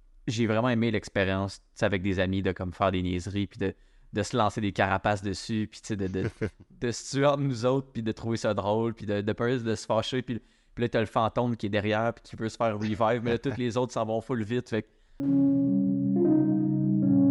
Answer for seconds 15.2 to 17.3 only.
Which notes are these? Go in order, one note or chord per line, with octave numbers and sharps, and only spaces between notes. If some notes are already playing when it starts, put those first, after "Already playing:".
Already playing: C#3 C#4
F3
C3
G3
C3
G3
F4
C#3 D#4
G3
C#3
G3
A#2 C#4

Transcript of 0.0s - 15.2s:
j'ai vraiment aimé l'expérience avec des amis de comme faire des niaiseries puis de, de se lancer des carapaces dessus puis de, de, de se tuer entre nous autres puis de trouver ça drôle puis de, de peur de se fâcher puis, puis là t'as le fantôme qui est derrière puis qui veut se faire revive mais là tous les autres s'en vont full vite fait